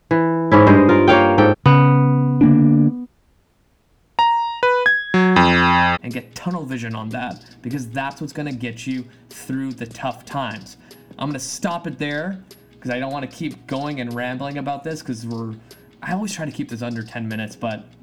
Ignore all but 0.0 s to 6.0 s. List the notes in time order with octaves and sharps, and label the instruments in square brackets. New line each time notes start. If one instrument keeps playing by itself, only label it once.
[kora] E3
G#2 C#4 E4
G2 G#3 C5 D#5
F4 A#4
A#3 C#5 F5 G5
G#2 A4 G5
[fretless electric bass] C#3 [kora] B3
[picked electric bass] D3 A#3 D4
[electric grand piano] A#5
B4
G#6
F#3
F2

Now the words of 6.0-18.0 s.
and get tunnel vision on that because that's what's gonna get you through the tough times. I'm gonna stop it there because I don't wanna keep going and rambling about this because we're, I always try to keep this under 10 minutes, but